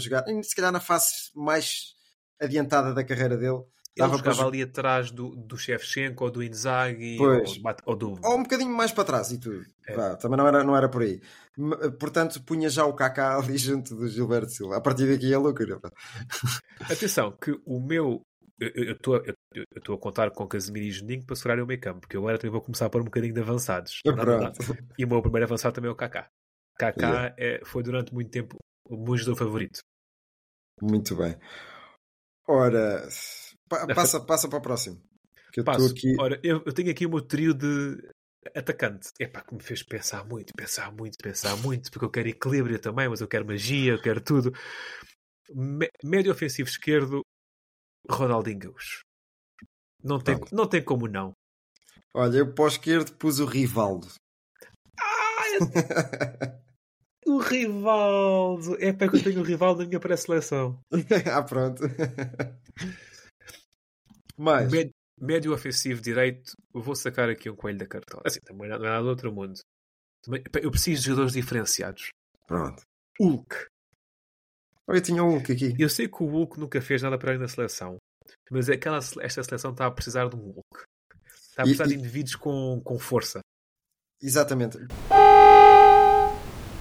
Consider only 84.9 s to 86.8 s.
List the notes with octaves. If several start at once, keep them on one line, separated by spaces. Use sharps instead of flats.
G#4 G5